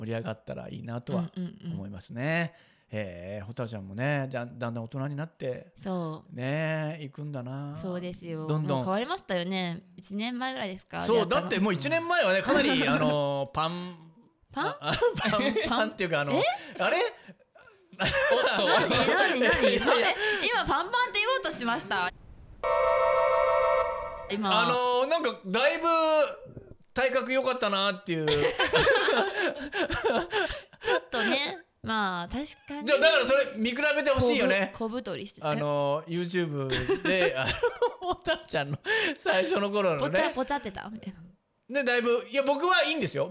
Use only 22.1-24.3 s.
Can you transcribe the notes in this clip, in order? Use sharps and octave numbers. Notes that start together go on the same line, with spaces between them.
B4 C5 D5 E5 A#5 C#6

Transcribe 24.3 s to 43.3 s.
今。あのなんかだいぶ体格良かったなっていう。ちょっとねまあ確かに。じゃあだからそれ見比べてほしいよね。小太りしてて。あの YouTube で、 あ の、おたちゃんの最初の頃のね。ぽちゃぽちゃってた？みたいな。で、だいぶ、いや、僕はいいんですよ。